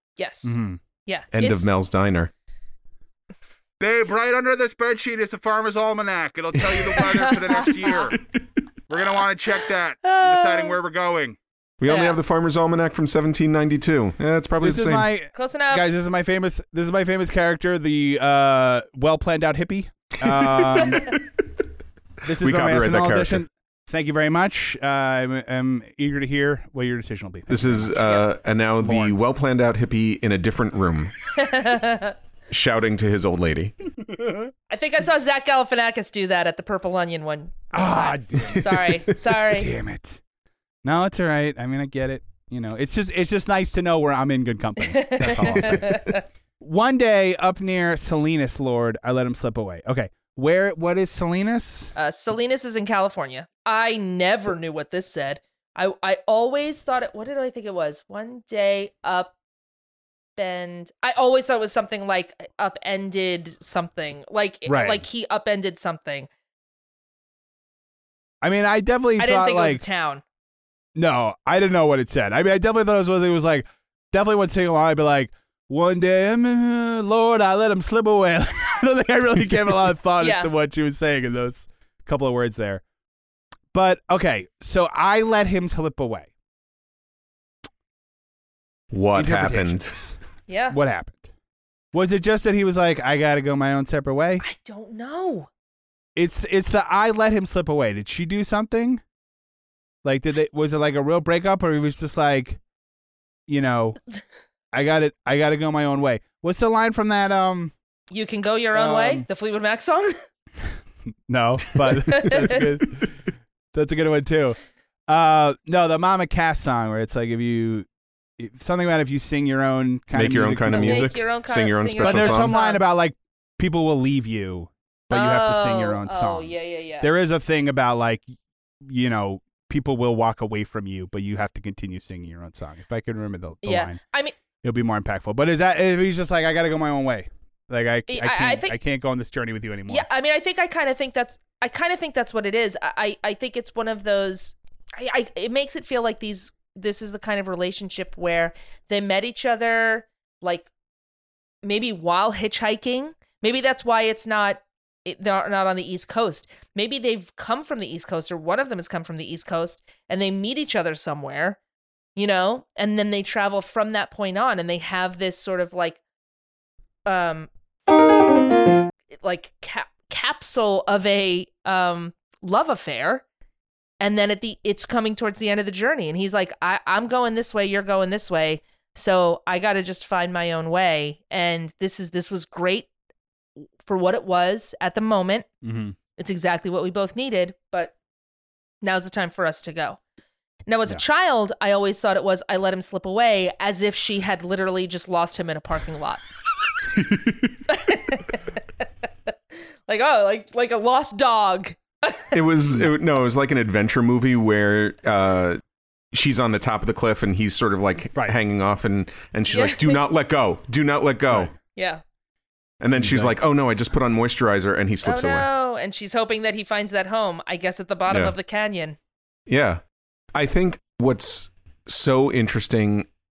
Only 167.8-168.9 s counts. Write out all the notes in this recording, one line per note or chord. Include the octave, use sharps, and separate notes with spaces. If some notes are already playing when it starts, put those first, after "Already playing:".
D#4 G4
A#4
G#4
G4
C#4
C4
A#3 F4
F3